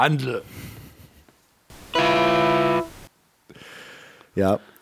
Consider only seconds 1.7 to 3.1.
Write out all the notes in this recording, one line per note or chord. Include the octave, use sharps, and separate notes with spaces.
E4 F4 B4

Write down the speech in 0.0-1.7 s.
handle.